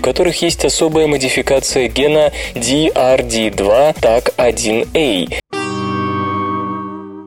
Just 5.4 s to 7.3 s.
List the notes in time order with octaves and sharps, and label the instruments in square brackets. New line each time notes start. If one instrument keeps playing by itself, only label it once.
[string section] G2 B2 [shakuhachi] D#4 [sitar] G4 [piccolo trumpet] C#6